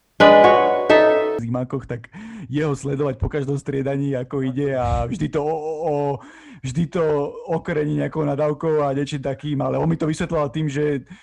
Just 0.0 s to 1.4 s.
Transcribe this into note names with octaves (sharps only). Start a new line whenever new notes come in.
G#3 D4 B4
F#4 C#5
D#4 A4 E5